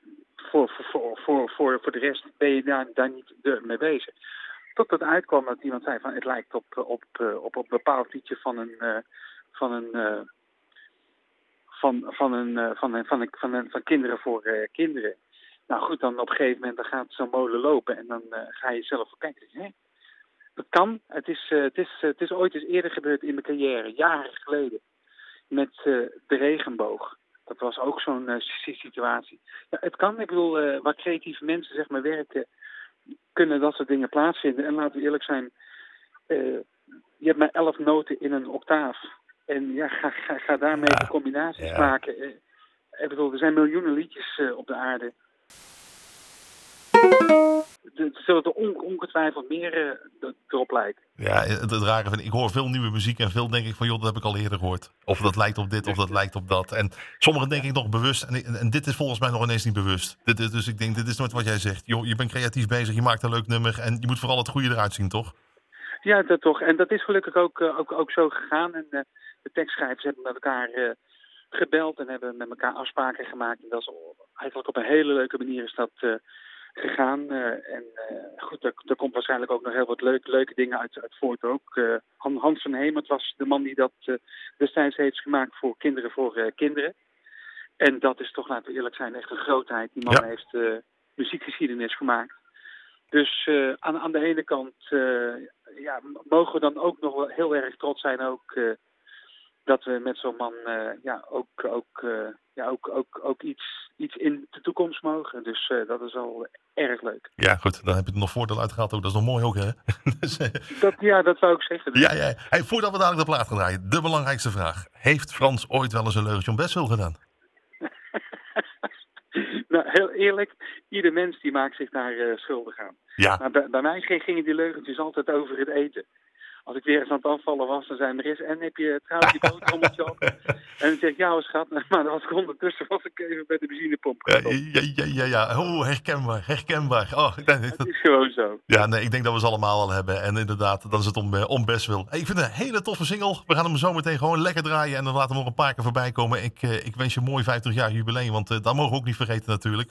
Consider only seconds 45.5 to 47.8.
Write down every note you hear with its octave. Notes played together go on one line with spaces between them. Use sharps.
A#4
F#4
C5
E4
D#4